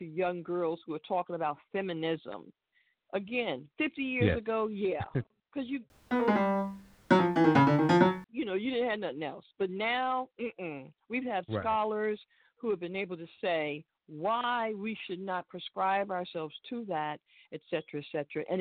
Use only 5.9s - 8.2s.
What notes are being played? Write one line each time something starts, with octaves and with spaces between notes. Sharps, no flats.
B3
A#3
G#3
G3
F#3
F3
E3
D#3
C#3
D3
D#3
F3
F#3